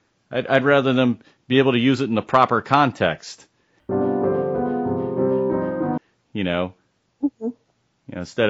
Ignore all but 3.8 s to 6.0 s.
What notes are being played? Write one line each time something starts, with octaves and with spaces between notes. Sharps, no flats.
C3 G3 B3 D4 F4
D3 F3 C4 G4 C5
G#3 B3 F4 B4
C3 F3 G#3
C3 G3 C4
F3 C4 D#4
D#3 B3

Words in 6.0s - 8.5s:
You know, you know instead